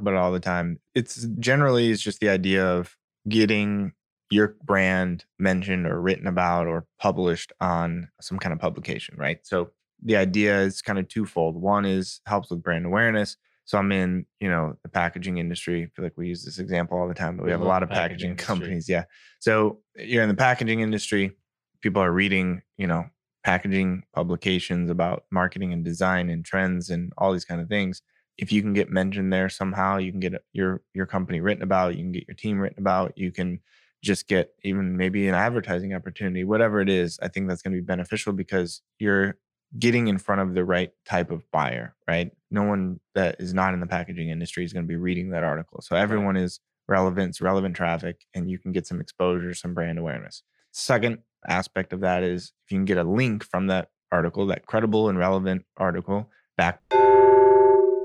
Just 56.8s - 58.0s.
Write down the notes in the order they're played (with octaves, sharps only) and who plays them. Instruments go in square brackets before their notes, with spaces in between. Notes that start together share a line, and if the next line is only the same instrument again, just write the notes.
[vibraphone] F#4 G4 C5 D#5 A5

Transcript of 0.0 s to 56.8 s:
about it all the time. It's generally it's just the idea of getting your brand mentioned or written about or published on some kind of publication, right? So the idea is kind of twofold. One is helps with brand awareness. So I'm in, you know, the packaging industry. I feel like we use this example all the time, but we, We have a lot of packaging packaging, companies. Yeah. So you're in the packaging industry. People are reading, you know, packaging publications about marketing and design and trends and all these kind of things. If you can get mentioned there somehow, you can get uh, your your company written about. You can get your team written about. You can just get even maybe an advertising opportunity, whatever it is. I think that's going to be beneficial because you're getting in front of the right type of buyer, right? No one that is not in the packaging industry is going to be reading that article. So everyone is relevant, it's relevant traffic, and you can get some exposure, some brand awareness. Second aspect of that is if you can get a link from that article, that credible and relevant article, back